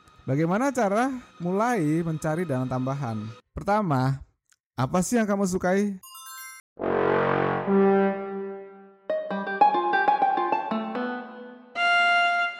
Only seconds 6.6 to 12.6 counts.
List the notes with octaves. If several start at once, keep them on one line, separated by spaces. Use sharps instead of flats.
F#1
G3
D#5
G3
G4
G#5
F4
G4
G#5
G5
F4
A5
A3
B3
F5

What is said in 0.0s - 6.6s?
Bagaimana cara mulai mencari dana tambahan? Pertama, apa sih yang kamu sukai?